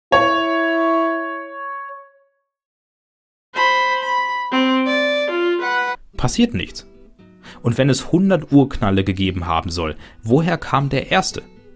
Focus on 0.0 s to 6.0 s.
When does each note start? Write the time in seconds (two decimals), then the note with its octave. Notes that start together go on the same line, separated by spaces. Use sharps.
0.12 E4 C#5
3.55 C5 B5
4.03 B5
4.52 C4
4.86 D5
5.31 F4
5.62 B4 F#5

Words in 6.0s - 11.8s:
passiert nichts. Und wenn es 100 Urknalle gegeben haben soll, woher kam der erste?